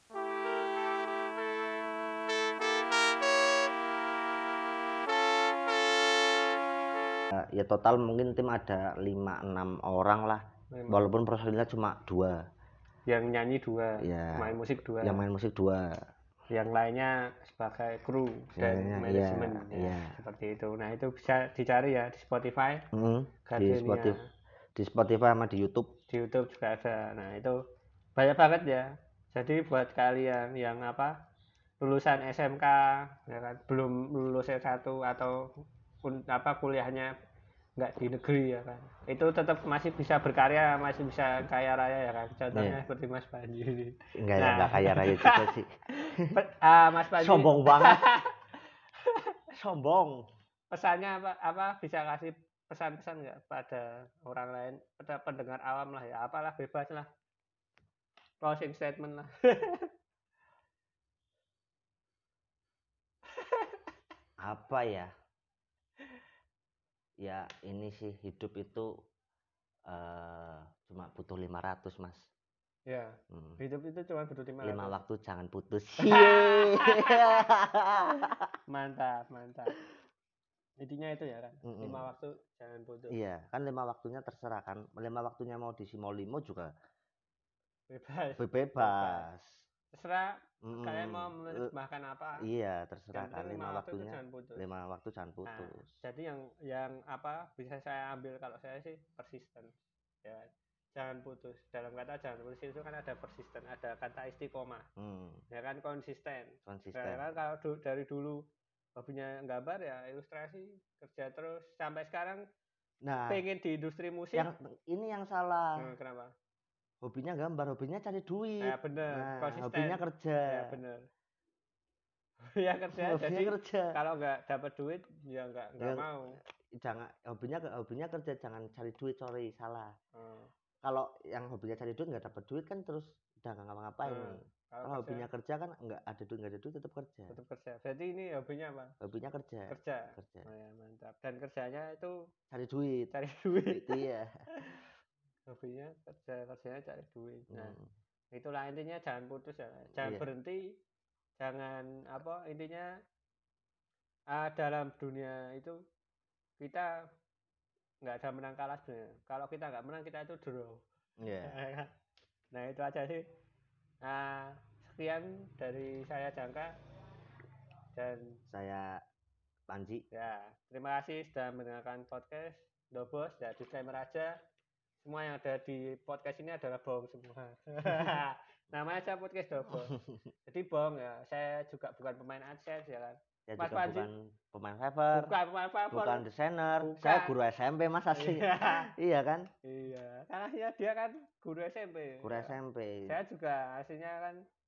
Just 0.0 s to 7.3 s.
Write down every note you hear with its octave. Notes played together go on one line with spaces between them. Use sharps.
A3 E4 G4
A#4
A4
G4
A4
A4
A#3 E4 G4 A4
A#4
C#5
A#4
C#4 F4 A4
A4
A4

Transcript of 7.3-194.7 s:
ya total mungkin tim ada 5 6 orang lah Lima. walaupun personilnya cuma dua yang nyanyi dua Iya. main musik dua yang main musik dua yang lainnya sebagai kru dan Lainnya, manajemen iya, ya, iya. seperti itu nah itu bisa dicari ya di Spotify Mm, di. Spotify di Spotify sama di YouTube di YouTube juga ada. Nah, itu banyak banget ya. Jadi buat kalian yang apa lulusan SMK ya kan belum lulus S1 atau apa kuliahnya nggak di negeri ya kan. Itu tetap masih bisa berkarya, masih bisa kaya raya ya kan. Contohnya Iya. seperti Mas Panji ini. enggak ya Nah. enggak kaya raya juga sih ah, Mas Panji sombong banget sombong pesannya apa apa bisa kasih pesan-pesan nggak pada orang lain pada pendengar awam lah ya apalah bebas lah closing statement lah apa ya ya ini sih hidup itu eh cuma butuh 500 mas. Ya Hmm. hidup itu cuma butuh lima lima waktu jangan putus. Mantap mantap. Intinya itu ya kan? Mm-mm. lima waktu jangan putus. Iya kan lima waktunya terserah kan? Lima waktunya mau di Simolimo juga bebas. Be- bebas terserah Mm-mm. kalian mau menerjemahkan apa. Iya terserah kan lima lima waktu itu waktunya. jangan putus. Lima waktu jangan Nah, putus. jadi yang yang apa bisa saya ambil kalau saya sih persisten. Ya jangan putus. Dalam kata jangan putus itu kan ada persisten ada kata istiqomah. Hmm, ya kan konsisten. Konsisten. Nah, kan kalau du- dari dulu hobinya gambar ya ilustrasi kerja terus. Sampai sekarang nah pengen di industri musik. yang ini yang salah. Hmm, kenapa hobinya gambar hobinya cari duit ya bener nah, konsisten hobinya kerja ya bener ya kerja hobinya jadi kerja kalau nggak dapat duit ya nggak nggak Ya, mau jangan hobinya hobinya kerja jangan cari duit sorry salah Hmm. kalau yang hobinya cari duit nggak dapat duit kan terus udah nggak ngapa-ngapain Hmm. nih Kalau Kalau kerja, hobinya kerja kan nggak ada duit nggak ada duit tetap kerja. tetap kerja. Jadi ini hobinya apa? Hobinya kerja. Kerja. Kerja. Oh ya, mantap. Dan kerjanya itu Cari duit. cari duit. Itu ya. Hobinya kerja, kerjanya cari duit. Nah, Hmm. itulah intinya jangan putus ya. Jangan Iya. berhenti. Jangan apa intinya ah, dalam dunia itu kita nggak ada menang kalah sebenarnya. Kalau kita nggak menang kita itu draw. Iya. nah itu aja sih. Nah, sekian dari saya Jangka dan Saya Panji. ya terima kasih sudah mendengarkan podcast Dobos ya disclaimer aja semua yang ada di podcast ini adalah bohong semua namanya aja podcast Dobos jadi bohong ya saya juga bukan pemain AdSense ya kan Saya Mas juga Panji. bukan pemain Fiverr, bukan pemain favor bukan desainer. Bukan. Saya guru SMP Mas asli. iya iya kan? iya karena dia kan guru SMP Guru Ya. SMP. saya juga aslinya kan